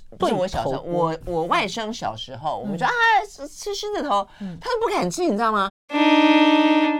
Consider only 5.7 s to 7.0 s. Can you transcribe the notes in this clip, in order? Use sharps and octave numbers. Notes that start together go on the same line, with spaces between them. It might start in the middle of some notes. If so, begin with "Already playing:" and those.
D4 D#4